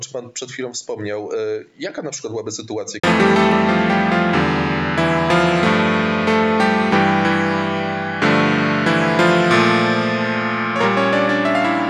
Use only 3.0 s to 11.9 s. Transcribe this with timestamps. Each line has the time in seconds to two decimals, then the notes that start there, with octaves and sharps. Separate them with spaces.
3.03 F2 E3 F3 A3 F4
3.20 G3 G4
3.36 A3 A4
3.52 G3 G4
3.69 F3 F4
3.90 G3 G4
4.12 F3 F4
4.33 E2 D3 G3
4.98 E3 E4
5.30 F3 F4
5.63 G2 F3 A3
6.27 A3 A4
6.60 G3 G4
6.92 G2 E3 G3 G4
7.25 E3 E4
8.22 G2 D3 F3 A3
8.86 E3 E4
9.19 F3 F4
9.51 A#2 A3
10.76 C#5
10.80 A#2 G3 A#3 A#4
10.97 C#4 C#5
11.13 D4 D5
11.29 D4 D5
11.45 E5
11.55 F5
11.64 E4 E5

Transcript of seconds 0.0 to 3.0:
czym Pan przed chwilą wspomniał, e, jaka na przykład byłaby sytuacja,